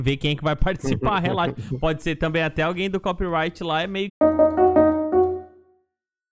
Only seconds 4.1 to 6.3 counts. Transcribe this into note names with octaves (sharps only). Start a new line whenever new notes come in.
D#4
D#4
F#4
D#4
F#4